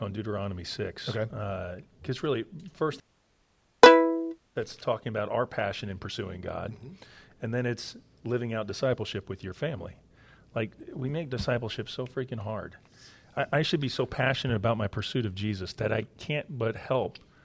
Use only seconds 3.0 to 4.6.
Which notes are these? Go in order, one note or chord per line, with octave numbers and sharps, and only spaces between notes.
E4 B4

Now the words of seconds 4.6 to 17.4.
that's talking about our passion in pursuing God, mm-hmm. and then it's living out discipleship with your family. Like we make discipleship so freaking hard. I, I should be so passionate about my pursuit of Jesus that I can't but help